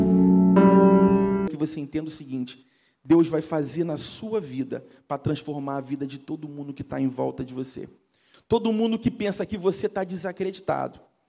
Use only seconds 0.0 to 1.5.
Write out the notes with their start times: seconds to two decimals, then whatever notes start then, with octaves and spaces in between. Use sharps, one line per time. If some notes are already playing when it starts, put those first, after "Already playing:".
Already playing: B1 B2 F#3 A3 C#4 F#4
0.56 G3